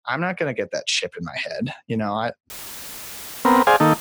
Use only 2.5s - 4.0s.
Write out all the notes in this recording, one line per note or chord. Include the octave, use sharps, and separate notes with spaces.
B3 C4 A#4
G#4 C5 D5 F5 G#5
D#3 A#3 D#4 A4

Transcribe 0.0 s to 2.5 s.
i'm not going to get that chip in my head you know i